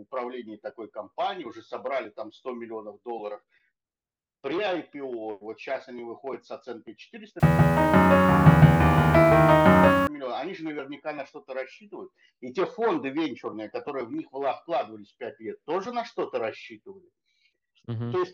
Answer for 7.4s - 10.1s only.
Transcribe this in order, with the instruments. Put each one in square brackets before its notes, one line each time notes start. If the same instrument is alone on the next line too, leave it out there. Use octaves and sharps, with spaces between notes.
[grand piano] E2
E2
D#4
F#2
C#4
D#2
E2
E2
D#2
D#2
E4
D#3
D#4
F#2
C#4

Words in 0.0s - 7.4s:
управлении такой компанией, уже собрали там 100 миллионов долларов при IPO, вот сейчас они выходят с оценкой 400